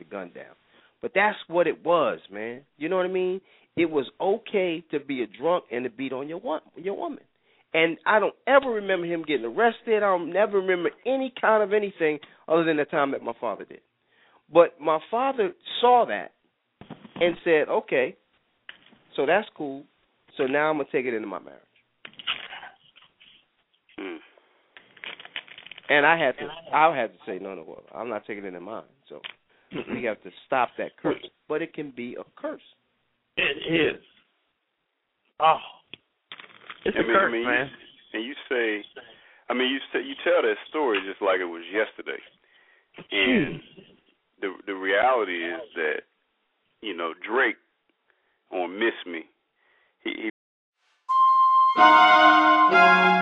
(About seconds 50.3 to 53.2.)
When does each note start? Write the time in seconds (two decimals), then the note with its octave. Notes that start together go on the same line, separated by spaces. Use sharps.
51.09 C6
51.76 D#4 F5 F#5
52.68 F#3 F5 G#5